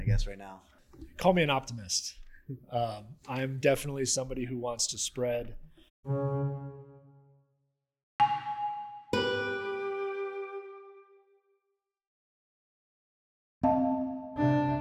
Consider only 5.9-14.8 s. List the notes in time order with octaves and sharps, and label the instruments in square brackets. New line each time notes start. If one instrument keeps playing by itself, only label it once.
[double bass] C#3
[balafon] G#5
[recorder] G4 [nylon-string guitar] B4
[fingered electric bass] C4 [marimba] D#5 F5 A5
[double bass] C3 D4